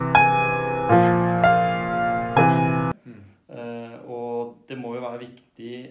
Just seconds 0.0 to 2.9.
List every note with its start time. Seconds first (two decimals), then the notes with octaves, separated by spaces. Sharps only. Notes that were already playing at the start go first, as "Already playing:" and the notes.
Already playing: C3 E3
0.15 G#5
0.89 A#2 F3
1.44 F5
2.36 C3 E3 G#5